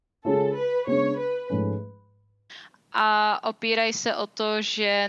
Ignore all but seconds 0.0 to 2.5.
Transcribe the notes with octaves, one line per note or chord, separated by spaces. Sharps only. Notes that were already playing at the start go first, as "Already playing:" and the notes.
C#3 G#3 C#4 F4 A4
B4
C#3 G#3 B3 D4 C#5
B4
G#2 F3 A3 C#4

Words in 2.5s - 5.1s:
A opírají se o to, že